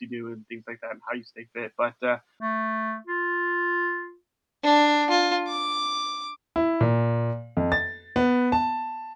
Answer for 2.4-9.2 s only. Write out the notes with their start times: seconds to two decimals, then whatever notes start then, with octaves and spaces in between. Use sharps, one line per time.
2.41 A3
3.07 F4
4.64 D4
5.10 F4
5.48 D6
6.56 E4
6.81 A#2
7.57 F2
7.72 A6
8.16 B3
8.52 A5